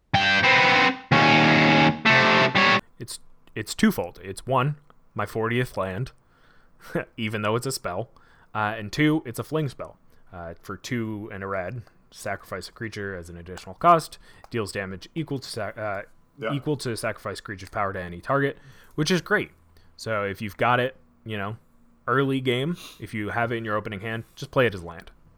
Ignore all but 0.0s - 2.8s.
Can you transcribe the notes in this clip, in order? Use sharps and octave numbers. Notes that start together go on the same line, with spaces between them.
G2 G5
B3 C4
D#2 C#4
C3 A3
G3 C#5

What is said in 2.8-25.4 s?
it's it's twofold. It's one, my 40th land, even though it's a spell, uh, and two, it's a fling spell. Uh, for two and a red, sacrifice a creature as an additional cost, deals damage equal to sac- uh, Yeah. equal to sacrifice creature's power to any target, which is great. So if you've got it, you know, early game, if you have it in your opening hand, just play it as land